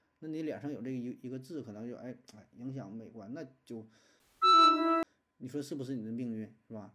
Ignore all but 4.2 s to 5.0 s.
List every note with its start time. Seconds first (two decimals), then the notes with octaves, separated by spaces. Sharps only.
4.42 F#4 E6
4.53 E4
4.64 D#4
4.74 E4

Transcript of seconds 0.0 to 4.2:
那你脸上有这一一个痣，可能就哎哎影响美观，那就